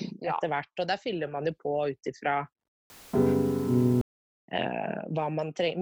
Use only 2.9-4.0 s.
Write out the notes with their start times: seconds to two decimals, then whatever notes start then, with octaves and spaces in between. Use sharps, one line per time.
3.13 F#2 C#3 G3 B3
3.68 B2